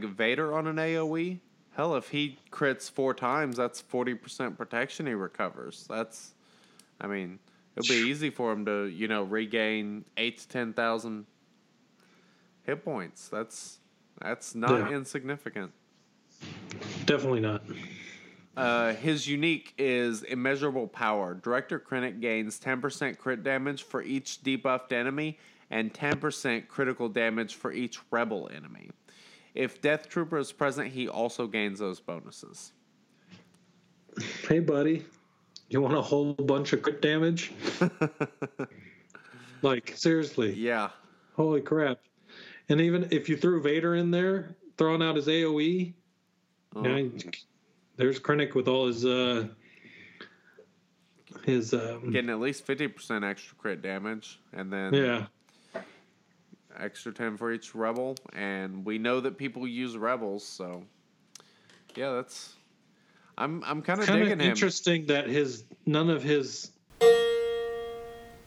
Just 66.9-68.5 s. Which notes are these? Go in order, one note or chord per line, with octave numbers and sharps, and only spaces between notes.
A#3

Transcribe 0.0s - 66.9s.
Vader on an AoE, hell, if he crits four times, that's 40% protection he recovers. That's, I mean, it'll be easy for him to, you know, regain eight to 10,000 hit points. That's, that's not Yeah. insignificant. Definitely not. Uh, his unique is immeasurable power. Director Krennic gains 10% crit damage for each debuffed enemy and 10% critical damage for each rebel enemy. If Death Trooper is present, he also gains those bonuses. Hey, buddy, you want a whole bunch of crit damage? like seriously, Yeah. holy crap! And even if you threw Vader in there, throwing out his AOE, Oh. now you- there's Krennic with all his uh his um, Getting at least 50% extra crit damage and then yeah. extra 10 for each rebel. And we know that people use rebels, so yeah, that's. I'm, I'm kind of kind digging of him. interesting that his none of his